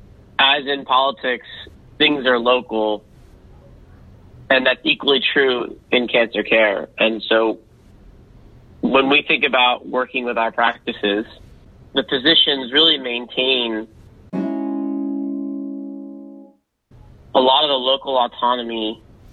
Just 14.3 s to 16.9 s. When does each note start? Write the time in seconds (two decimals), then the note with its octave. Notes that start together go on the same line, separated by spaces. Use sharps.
14.33 G#3 C#4 D#4 E4 F#4